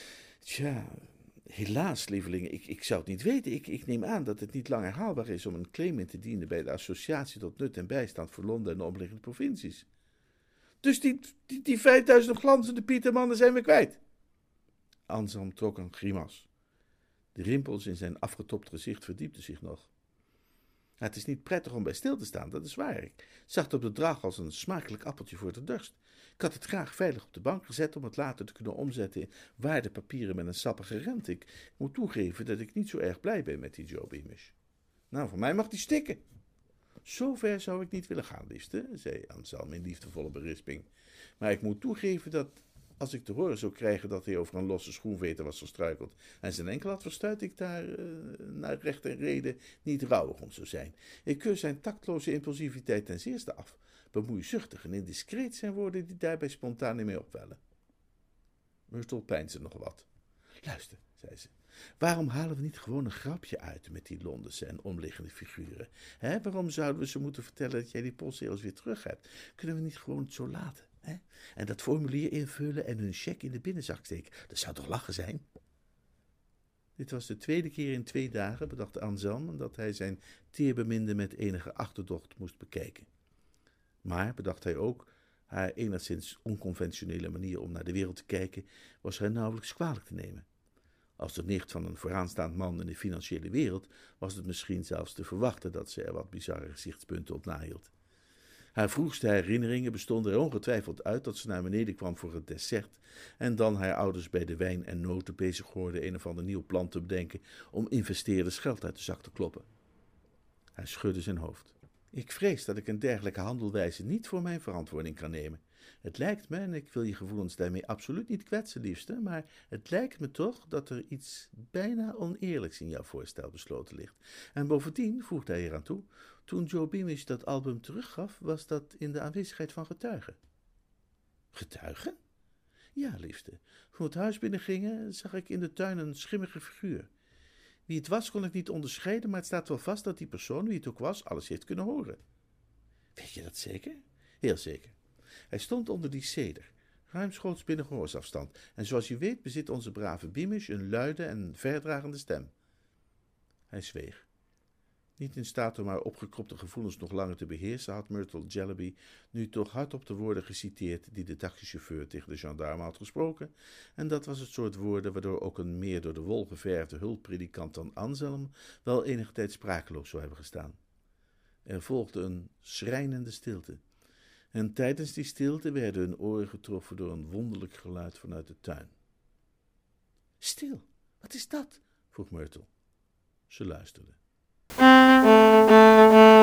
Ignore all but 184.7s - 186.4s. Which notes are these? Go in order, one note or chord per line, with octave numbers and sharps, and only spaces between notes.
C4
A3
A3
A3